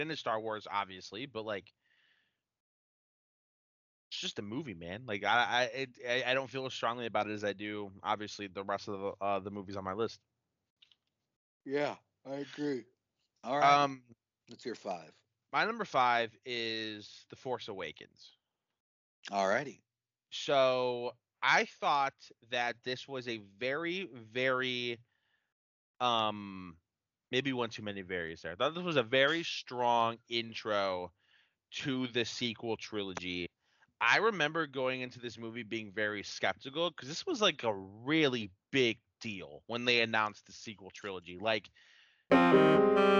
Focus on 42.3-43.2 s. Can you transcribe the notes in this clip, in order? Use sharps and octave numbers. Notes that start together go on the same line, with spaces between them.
F3 C4
D#3 G3
G#3
G3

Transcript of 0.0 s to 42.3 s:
into Star Wars, obviously. But like, it's just a movie, man. Like I I it, I don't feel as strongly about it as I do, obviously, the rest of the uh, the movies on my list. Yeah, I agree. All right, Um, let's hear five. my number five is The Force Awakens. All righty. So I thought that this was a very, very, um, maybe one too many varies there. I thought this was a very strong intro to the sequel trilogy. I remember going into this movie being very skeptical because this was like a really big deal when they announced the sequel trilogy, like